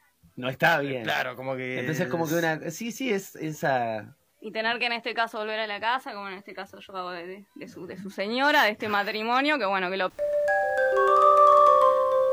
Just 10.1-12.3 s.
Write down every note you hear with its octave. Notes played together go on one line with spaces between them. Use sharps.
D5
D5
G5 G#6
C5
C5 G6
G4 C#6
D5 D6
D#6
D5 D6
D5 D6
C#6
D5 D6
C5 C#6
C5 C6
C5
C5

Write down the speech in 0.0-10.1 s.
no está bien. Claro, como que... Entonces como que es- una... Sí, sí, es esa... Y tener que en este caso volver a la casa, como en este caso yo hago de, de- de su, de su señora, de este matrimonio, que bueno, que lo